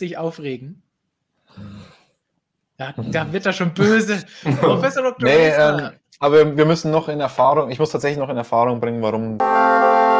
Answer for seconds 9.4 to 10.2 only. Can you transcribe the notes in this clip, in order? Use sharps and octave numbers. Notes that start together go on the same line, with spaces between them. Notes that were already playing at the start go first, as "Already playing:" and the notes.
Already playing: A3 C4 G4
F5
A3 C4 G4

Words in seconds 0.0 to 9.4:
dich aufregen? Ja, da wird er schon böse. Professor Dr. Nee, ähm, aber wir müssen noch in Erfahrung, ich muss tatsächlich noch in Erfahrung bringen, warum